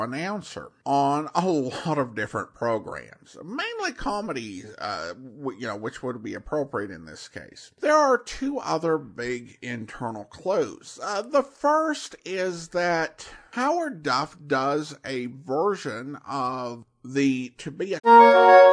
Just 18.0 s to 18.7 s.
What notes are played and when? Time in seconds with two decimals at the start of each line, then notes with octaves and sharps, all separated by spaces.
18.06 A#3 A#4 A#5
18.19 C#5 C#6
18.33 F#4 A#4
18.47 C#5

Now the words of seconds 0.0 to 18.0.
announcer on a lot of different programs, mainly comedy, uh, you know, which would be appropriate in this case. There are two other big internal clues. Uh, the first is that Howard Duff does a version of the to be a